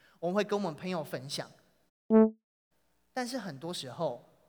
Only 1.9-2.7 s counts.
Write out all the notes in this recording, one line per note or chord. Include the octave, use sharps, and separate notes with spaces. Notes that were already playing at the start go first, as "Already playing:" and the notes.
A3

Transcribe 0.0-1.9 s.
我们会跟我们朋友分享。